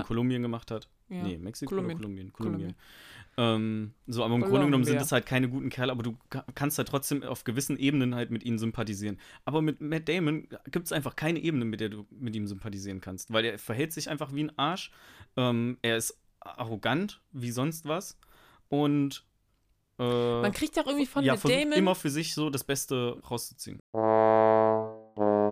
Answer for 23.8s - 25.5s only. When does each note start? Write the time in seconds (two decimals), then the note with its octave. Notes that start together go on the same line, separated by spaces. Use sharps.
23.95 A2
25.18 G#2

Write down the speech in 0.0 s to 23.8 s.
Kolumbien gemacht hat. Ja. Nee, Mexiko Kolumbien. oder Kolumbien? Kolumbien. Ähm, so, aber im Grunde Kolumbien. genommen sind es halt keine guten Kerle, aber du ka- kannst halt trotzdem auf gewissen Ebenen halt mit ihnen sympathisieren. Aber mit Matt Damon gibt es einfach keine Ebene, mit der du mit ihm sympathisieren kannst, weil er verhält sich einfach wie ein Arsch. Ähm, er ist arrogant wie sonst was und äh, man kriegt auch irgendwie von ja, Matt Damon. immer für sich so das Beste rauszuziehen.